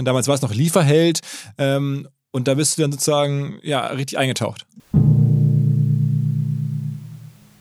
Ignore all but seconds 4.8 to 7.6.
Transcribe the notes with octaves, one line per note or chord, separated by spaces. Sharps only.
A#2 D3 D#3 G#3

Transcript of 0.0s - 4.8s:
Damals war es noch Lieferheld ähm, und da bist du dann sozusagen ja richtig eingetaucht.